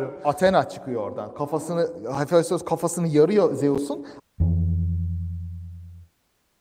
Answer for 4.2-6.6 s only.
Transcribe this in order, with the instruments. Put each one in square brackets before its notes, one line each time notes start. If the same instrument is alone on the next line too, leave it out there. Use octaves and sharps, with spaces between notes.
[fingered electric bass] F2 E3